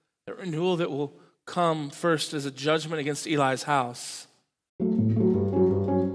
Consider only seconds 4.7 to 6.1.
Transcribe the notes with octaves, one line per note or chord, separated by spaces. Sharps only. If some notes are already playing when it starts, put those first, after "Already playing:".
F#3 A3
A2
F#3 A3
G2
F#3 C#4
G2
F#3 C#4